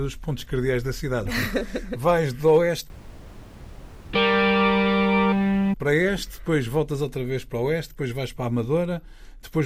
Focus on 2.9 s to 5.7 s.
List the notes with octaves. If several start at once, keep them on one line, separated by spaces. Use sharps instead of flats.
G3 A#4 D6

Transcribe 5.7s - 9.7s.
para este, depois voltas outra vez para oeste, depois vais para a Amadora, depois